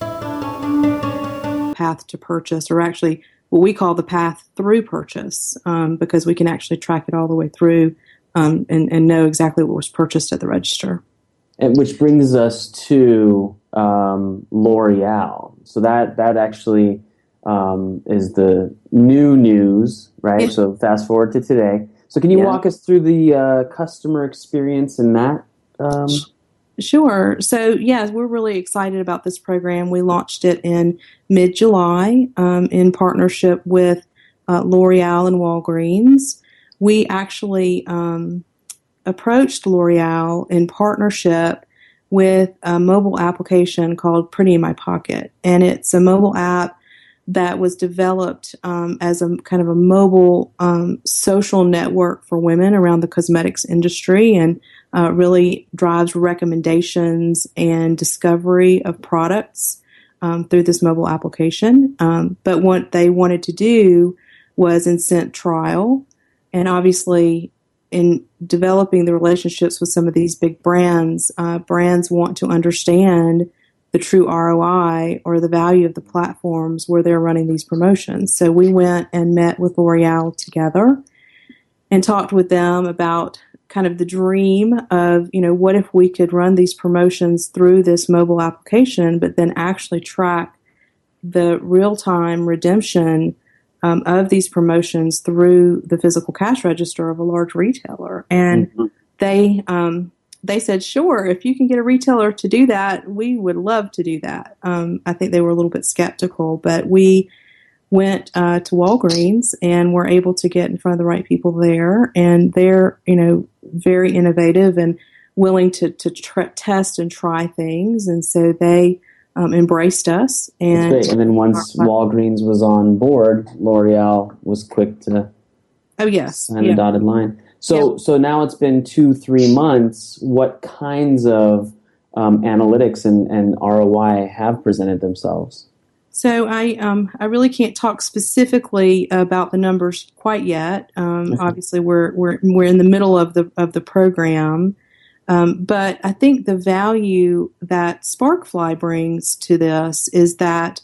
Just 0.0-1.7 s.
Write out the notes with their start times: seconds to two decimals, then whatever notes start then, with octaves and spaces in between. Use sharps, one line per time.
0.01 E4
0.22 D4
0.42 C#4
0.63 D4
0.83 D4
1.03 C#4
1.24 C#4
1.44 D4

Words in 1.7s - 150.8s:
path to purchase, or actually what we call the path through purchase, um, because we can actually track it all the way through um, and, and know exactly what was purchased at the register. And which brings us to um, L'Oreal. So that that actually um, is the new news, right? Yeah. So fast forward to today. So can you yeah. walk us through the uh, customer experience in that? Sure. So yes, we're really excited about this program. We launched it in mid July um, in partnership with uh, L'Oreal and Walgreens. We actually um, approached L'Oreal in partnership with a mobile application called Pretty in My Pocket. And it's a mobile app that was developed um, as a kind of a mobile um, social network for women around the cosmetics industry and uh, really drives recommendations and discovery of products um, through this mobile application. Um, but what they wanted to do was incent trial. And obviously, in developing the relationships with some of these big brands, uh, brands want to understand the true ROI or the value of the platforms where they're running these promotions. So we went and met with L'Oreal together and talked with them about kind of the dream of, you know, what if we could run these promotions through this mobile application, but then actually track the real time redemption um, of these promotions through the physical cash register of a large retailer, and mm-hmm. they um, they said, "Sure, if you can get a retailer to do that, we would love to do that." Um, I think they were a little bit skeptical, but we went uh, to Walgreens and were able to get in front of the right people there, and they're you know very innovative and willing to to tr- test and try things, and so they um, embraced us. And, and then once Walgreens was on board, L'Oreal was quick to oh yes sign yeah. a dotted line. So yep. so now it's been two three months. What kinds of um, analytics and, and ROI have presented themselves? So I um, I really can't talk specifically about the numbers quite yet. Um, obviously, we're we're we're in the middle of the of the program, um, but I think the value that Sparkfly brings to this is that